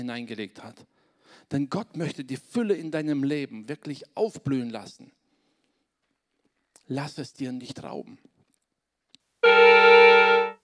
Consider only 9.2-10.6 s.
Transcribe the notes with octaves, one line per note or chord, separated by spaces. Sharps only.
G3 A4 A#4